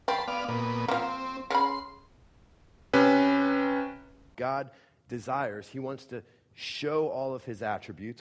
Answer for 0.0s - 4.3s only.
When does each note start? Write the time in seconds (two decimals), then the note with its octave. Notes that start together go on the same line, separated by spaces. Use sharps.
0.08 C4 A5 B5 C6
0.28 B3 D5 F5
0.48 A#2 B3
0.88 F3 A#3 C4
1.50 C#3 B5 C6
2.93 C3 C#4 B4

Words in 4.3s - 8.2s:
God desires, He wants to show all of His attributes.